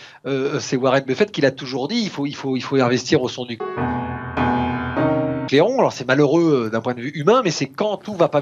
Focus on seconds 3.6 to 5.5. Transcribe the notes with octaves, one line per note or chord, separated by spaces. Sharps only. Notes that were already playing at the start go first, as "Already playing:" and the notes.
Already playing: F#4 G#4
F1 E2 B2
F1 E2 B2
C3 D#3 C#4 D#4